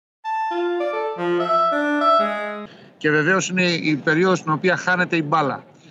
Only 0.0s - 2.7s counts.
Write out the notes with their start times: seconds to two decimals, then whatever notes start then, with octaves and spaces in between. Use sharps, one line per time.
0.25 A5
0.51 F4
0.80 D5
0.93 A4
1.18 F3
1.40 E5
1.72 D4
2.01 E5
2.19 G#3